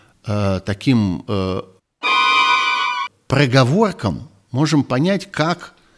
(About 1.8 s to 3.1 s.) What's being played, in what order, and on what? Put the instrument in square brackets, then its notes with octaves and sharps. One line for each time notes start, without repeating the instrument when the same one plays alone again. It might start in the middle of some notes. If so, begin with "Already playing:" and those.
[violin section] B5 D6 F#6 [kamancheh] C6 D#6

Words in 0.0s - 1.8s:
э, таким э,